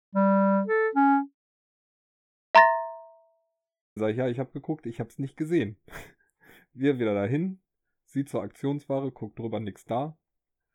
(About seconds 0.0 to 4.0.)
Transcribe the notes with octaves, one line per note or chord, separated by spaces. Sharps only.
G3
A4
C#4
E5 A#5 C6 A6 A#6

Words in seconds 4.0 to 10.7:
Sag ich, ja, ich habe geguckt, ich habe es nicht gesehen. Wir wieder dahin, sie zur Aktionsware, guckt drüber, nix da.